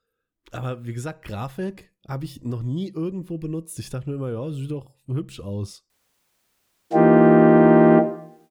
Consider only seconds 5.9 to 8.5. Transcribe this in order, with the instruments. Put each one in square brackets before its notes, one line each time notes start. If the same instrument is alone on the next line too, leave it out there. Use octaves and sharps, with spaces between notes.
[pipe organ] E3 A#3 D#4 F4 G4